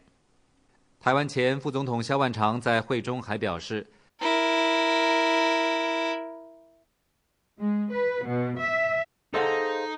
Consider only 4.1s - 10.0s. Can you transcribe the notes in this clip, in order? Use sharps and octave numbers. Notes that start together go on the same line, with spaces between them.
E4 A#4
G#3
B4
B2
E5
D#4 G#4 A4 C5 D#5 F5 F#5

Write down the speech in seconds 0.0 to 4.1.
台湾前副总统萧万长在会中还表示，